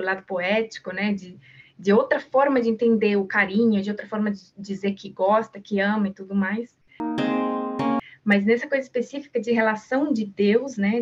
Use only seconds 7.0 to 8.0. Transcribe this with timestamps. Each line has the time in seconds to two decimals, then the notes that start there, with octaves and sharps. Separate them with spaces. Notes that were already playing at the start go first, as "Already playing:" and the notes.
Already playing: A#3 D#4
7.18 G#3 C4
7.79 A#3 C#4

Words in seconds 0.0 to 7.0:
lado poético, né? De, de outra forma de entender o carinho, de outra forma de dizer que gosta, que ama e tudo mais.